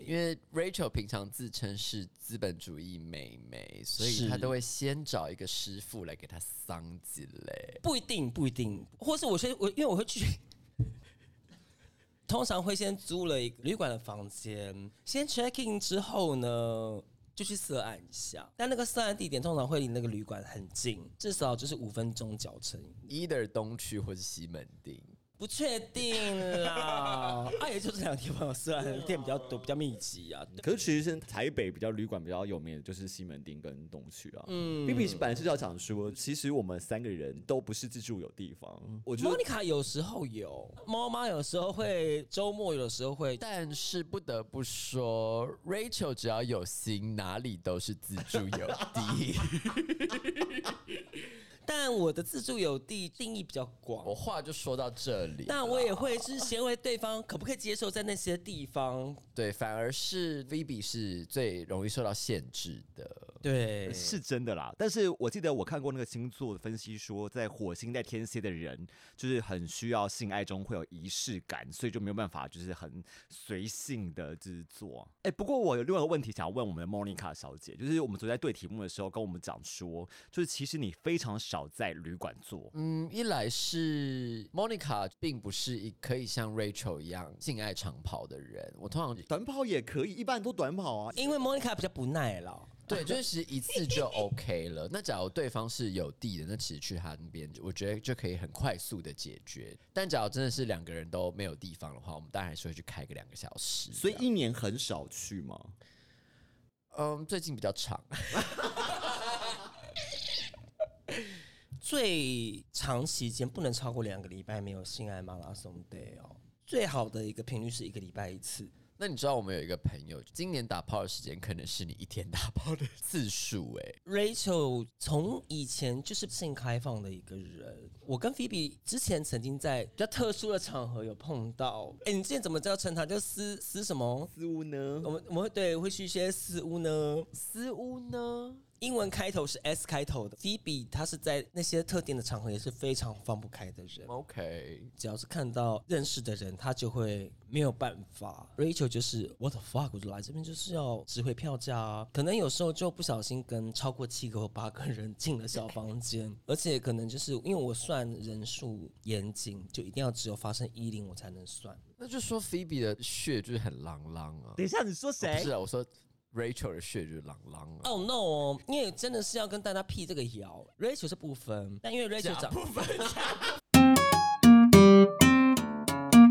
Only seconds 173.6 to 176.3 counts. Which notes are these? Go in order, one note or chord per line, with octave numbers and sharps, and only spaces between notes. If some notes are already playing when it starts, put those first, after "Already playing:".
C4
C#5
G#5
A#3
G3
C4
D2
C#3
A#3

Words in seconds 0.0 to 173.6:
因为 Rachel 平常自称是资本主义美眉，所以是她都会先找一个师傅来给她桑几嘞。不一定，不一定，或是我先我因为我会去。通常会先租了一个旅馆的房间，先 check in 之后呢，就去涉案一下。但那个涉案地点通常会离那个旅馆很近，至少就是五分钟脚程 either 东区或是西门町。不确定啦， 啊，也就这两个地方有涉案的店比较多，比较密集啊。可是其实是台北比较旅馆比较有名的就是西门町跟东区啊。嗯，B B 是本来是要讲说，其实我们三个人都不是自助有地方。我觉得 Monica 有时候有，猫妈有时候会，周末有的时候会。但是不得不说，Rachel 只要有心，哪里都是自助有地。但我的自助有地定义比较广我，话就说到这里，那我也会是先问对方可不可以接受在那些地方。对，反而是 Vivi 是最容易受到限制的。对，是真的啦。但是我记得我看过那个星座的分析说，在火星在天蝎的人，就是很需要性爱中会有仪式感，所以就没有办法就是很随性的就是做。哎，不过我有另外一个问题想要问我们的 Monica 小姐，就是我们昨天在对题目的时候跟我们讲说，就是其实你非常少在旅馆做。嗯，一来是 Monica 并不是一可以像 Rachel 一样性爱长跑的人，我通常短跑也可以，一般都短跑啊。因为 Monica 比较不耐劳。对，就是其实一次就 OK 了。那假如对方是有地的，那其实去他那边，我觉得就可以很快速的解决。但假如真的是两个人都没有地方的话，我们当然还是会去开个两个小时。所以一年很少去吗？嗯，最近比较长，最长期间不能超过两个礼拜没有性爱马拉松 day 哦。最好的一个频率是一个礼拜一次。那你知道我们有一个朋友，今年打炮的时间可能是你一天打炮的次数哎、Rachel 从以前就是性开放的一个人，我跟 Phoebe 之前曾经在比较特殊的场合有碰到。哎，你之前怎么叫称他？叫私私什么？私屋呢我？们我们会对会去一些私屋呢，私屋呢？英文开头是 S 开头的。Phoebe 她是在那些特定的场合也是非常放不开的人。OK，只要是看到认识的人，他就会没有办法。Rachel 就是 What the fuck，我就来这边就是要指挥票价啊。可能有时候就不小心跟超过七个或八个人进了小房间， 而且可能就是因为我算人数严谨，就一定要只有发生一零我才能算。那就说 Phoebe 的血就是很朗朗啊。等一下，你说不谁是？啊，我说 Rachel 的血就是朗朗啊。哦、no 哦，因为真的是要跟大家辟这个谣，Rachel 是不分，但因为 Rachel 长不分，